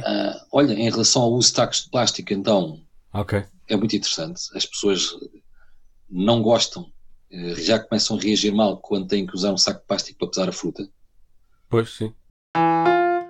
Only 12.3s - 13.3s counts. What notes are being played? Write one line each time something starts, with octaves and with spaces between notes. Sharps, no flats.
E3
F4